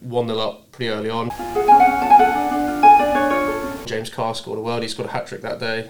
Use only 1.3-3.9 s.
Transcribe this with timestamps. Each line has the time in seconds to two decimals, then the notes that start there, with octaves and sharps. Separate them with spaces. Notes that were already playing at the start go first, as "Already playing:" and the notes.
Already playing: G#5
1.39 F4
1.55 G#4 F#5
1.68 C#4 G#5
1.80 F#5
1.87 C#4
2.02 F4 A5
2.10 G#5
2.19 A4 F#5
2.35 D4
2.51 D4
2.67 F4
2.83 A4 G#5
2.99 D4 D5
3.15 D4 C#5
3.30 F4 C#5
3.47 A4
3.63 C#4